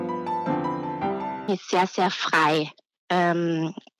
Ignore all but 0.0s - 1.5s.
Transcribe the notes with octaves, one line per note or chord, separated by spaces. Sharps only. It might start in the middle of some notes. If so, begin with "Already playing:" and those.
Already playing: G2 F3 B3
B5
A5
E2 D3 F3 C4 A5
B5
A5
C2 C3 G3 G5
A5